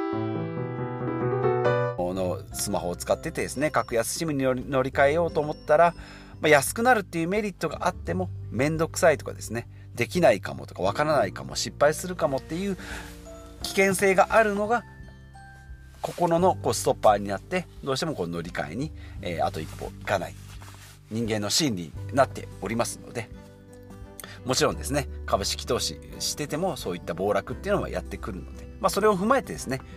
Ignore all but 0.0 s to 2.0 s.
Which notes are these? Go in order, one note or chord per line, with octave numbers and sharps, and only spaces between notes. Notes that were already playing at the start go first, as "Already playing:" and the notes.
Already playing: E4 G4
A2
E3
B2
B2
B2
E4
B2 F#4
G4
B2 F#4 A4
B2 B4 D5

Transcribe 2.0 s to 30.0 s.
のスマホを使っててですね、格安 SIM に乗り換えようと思ったら、まあ、安くなるっていうメリットがあっても、めんどくさいとかですね、できないかもとか、わからないかも、失敗するかもっていう危険性があるのが心のこうストッパーになってどうしてもこう乗り換えに、えー、あと一歩いかない人間の心理になっておりますのでもちろんですね株式投資しててもそういった暴落っていうのはやってくるので、まあ、それを踏まえてですね